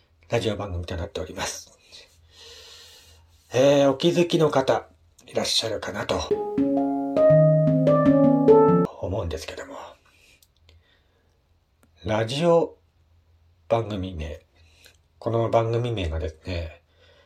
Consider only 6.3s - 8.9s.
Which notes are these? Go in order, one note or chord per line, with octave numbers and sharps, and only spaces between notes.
G#4
C#4
F5
D#5
D#3
C4
D5
C#4
B3
A4
F3